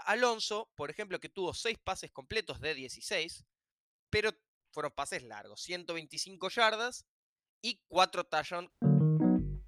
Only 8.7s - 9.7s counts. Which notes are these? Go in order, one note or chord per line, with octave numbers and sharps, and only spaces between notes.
D3 F#3 A#3
D#3
F#3 B3 D#4
G1